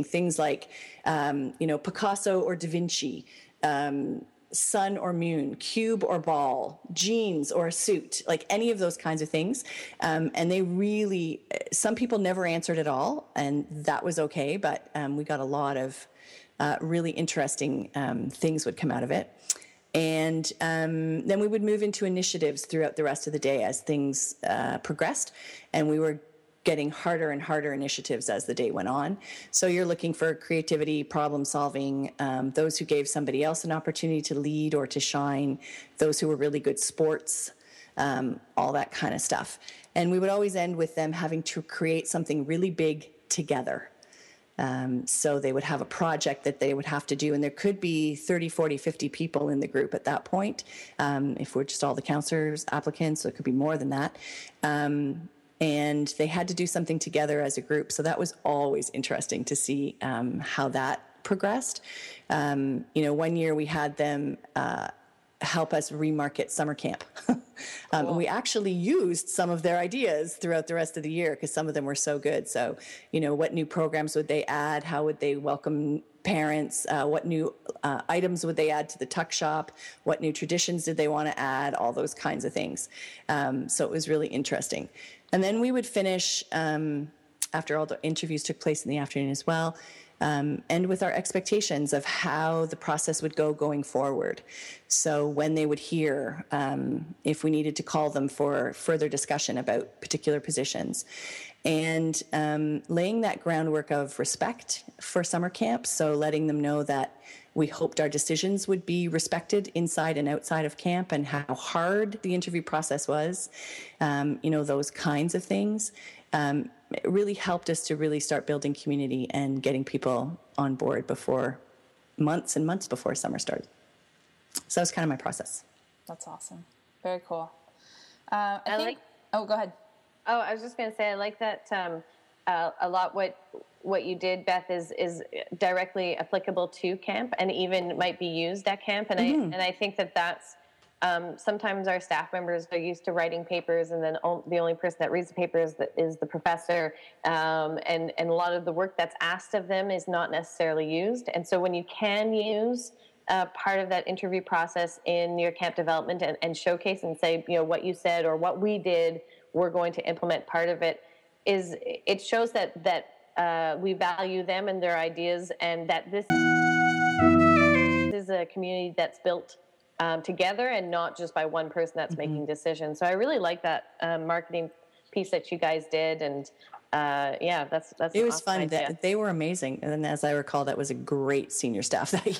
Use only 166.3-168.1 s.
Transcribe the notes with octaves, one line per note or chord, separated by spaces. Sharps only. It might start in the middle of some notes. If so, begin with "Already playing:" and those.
Already playing: E3 B3 E4 F#5
F#2 E3 B3 E4 E5
E5
D5
C5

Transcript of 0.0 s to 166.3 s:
Things like, um, you know, Picasso or Da Vinci. Um, sun or moon, cube or ball, jeans or a suit, like any of those kinds of things. Um, and they really, some people never answered at all, and that was okay, but um, we got a lot of uh, really interesting um, things would come out of it. And um, then we would move into initiatives throughout the rest of the day as things uh, progressed. And we were getting harder and harder initiatives as the day went on. So you're looking for creativity, problem solving, um, those who gave somebody else an opportunity to lead or to shine, those who were really good sports, um, all that kind of stuff. And we would always end with them having to create something really big together. Um, so they would have a project that they would have to do, and there could be 30, 40, 50 people in the group at that point. Um, if we're just all the counselors, applicants, so it could be more than that. Um, and they had to do something together as a group. So that was always interesting to see um, how that progressed. Um, you know, one year we had them. Uh, help us remarket summer camp. um, cool. and we actually used some of their ideas throughout the rest of the year because some of them were so good. So, you know, what new programs would they add? How would they welcome parents? Uh, what new uh, items would they add to the tuck shop? What new traditions did they want to add? All those kinds of things. Um, so it was really interesting. And then we would finish um, after all the interviews took place in the afternoon as well um, and with our expectations of how the process would go going forward. So, when they would hear, um, if we needed to call them for further discussion about particular positions, and um, laying that groundwork of respect for summer camp. So, letting them know that we hoped our decisions would be respected inside and outside of camp and how hard the interview process was, um, you know, those kinds of things. Um, it really helped us to really start building community and getting people on board before months and months before summer started. So that was kind of my process. That's awesome. Very cool. Uh, I, I, think. Like, oh, go ahead. Oh, I was just going to say I like that um, uh, a lot. What what you did, Beth, is is directly applicable to camp and even might be used at camp. And mm-hmm. I and I think that that's um, sometimes our staff members are used to writing papers, and then the only person that reads the paper is the, is the professor. Um, and, and a lot of the work that's asked of them is not necessarily used. And so when you can use uh, part of that interview process in your camp development and, and showcase and say, you know, what you said or what we did, we're going to implement part of it, is it shows that that uh, we value them and their ideas, and that this